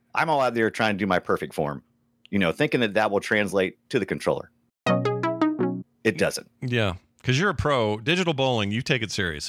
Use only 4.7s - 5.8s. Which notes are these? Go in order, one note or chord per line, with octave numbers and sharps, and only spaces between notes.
B2 F#3 C#4 D#5
G#4
E4
D#4
B2 F#3 C#4